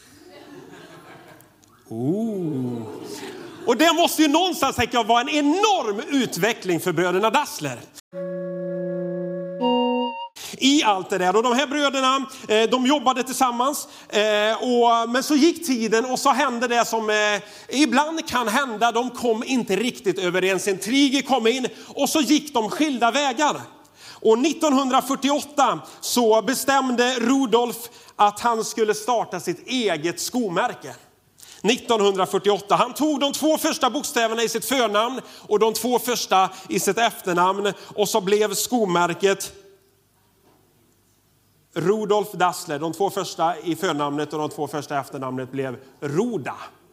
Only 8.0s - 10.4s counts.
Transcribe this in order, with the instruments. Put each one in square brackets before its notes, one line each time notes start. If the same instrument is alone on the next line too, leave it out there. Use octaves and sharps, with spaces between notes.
[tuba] F3 [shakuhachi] C#5
[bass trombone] B3 [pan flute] A#5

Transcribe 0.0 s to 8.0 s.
Oh. Och det måste ju någonstans tänker jag vara en enorm utveckling för bröderna Dassler